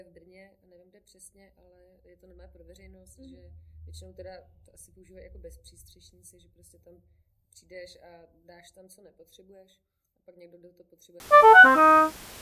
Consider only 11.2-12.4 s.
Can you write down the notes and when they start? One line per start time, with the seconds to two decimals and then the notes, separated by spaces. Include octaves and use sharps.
11.32 D5
11.43 A4
11.54 F#5
11.65 C4
11.76 D#4